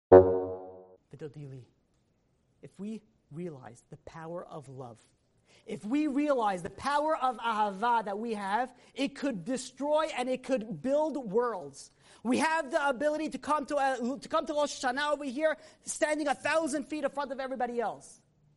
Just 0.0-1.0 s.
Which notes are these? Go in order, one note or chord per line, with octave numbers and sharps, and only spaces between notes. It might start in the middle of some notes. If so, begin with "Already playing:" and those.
F#2